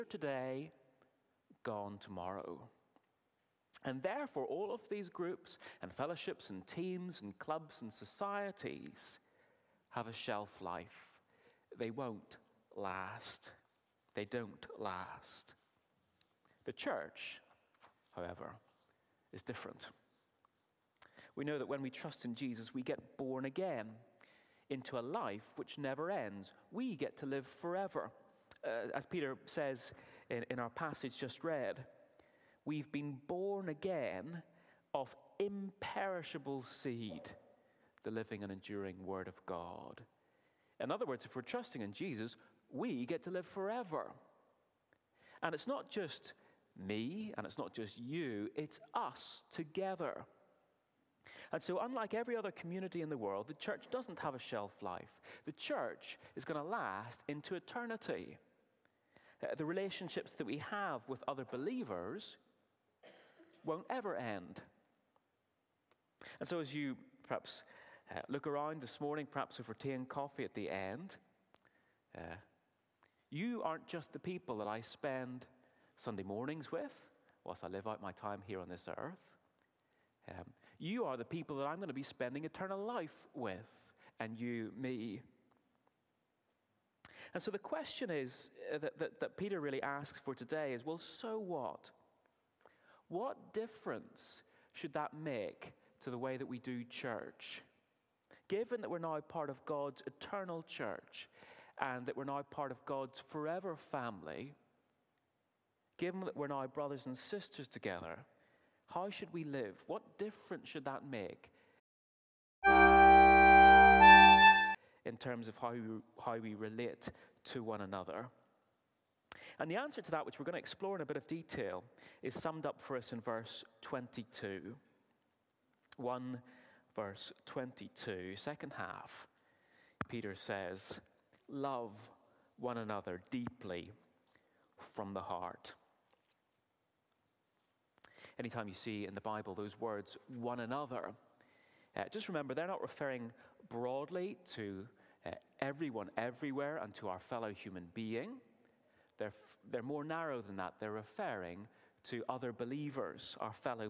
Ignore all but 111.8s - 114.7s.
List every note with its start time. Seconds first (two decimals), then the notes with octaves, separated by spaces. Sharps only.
112.64 C2 G4 G5
114.00 A5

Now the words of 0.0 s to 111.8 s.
today, gone tomorrow. And therefore, all of these groups and fellowships and teams and clubs and societies have a shelf life. They won't last. They don't last. The church, however, is different. We know that when we trust in Jesus, we get born again into a life which never ends. We get to live forever. Uh, as Peter says in, in our passage just read, we've been born again of imperishable seed, the living and enduring Word of God. In other words, if we're trusting in Jesus, we get to live forever. And it's not just me and it's not just you, it's us together. And so, unlike every other community in the world, the church doesn't have a shelf life. The church is going to last into eternity. Uh, the relationships that we have with other believers won't ever end. And so, as you perhaps uh, look around this morning, perhaps over tea and coffee at the end, uh, you aren't just the people that I spend Sunday mornings with whilst I live out my time here on this earth. Um, you are the people that I'm going to be spending eternal life with, and you, me. And so the question is uh, that, that, that Peter really asks for today is well, so what? What difference should that make to the way that we do church? Given that we're now part of God's eternal church and that we're now part of God's forever family, given that we're now brothers and sisters together, how should we live? What difference should that make